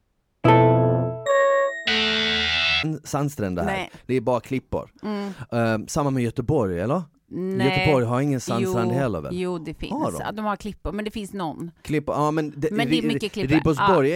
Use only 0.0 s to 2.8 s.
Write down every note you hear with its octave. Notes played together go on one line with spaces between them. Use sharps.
F2 B2 E4 A4
C#5 A#6
A3 E5 F#5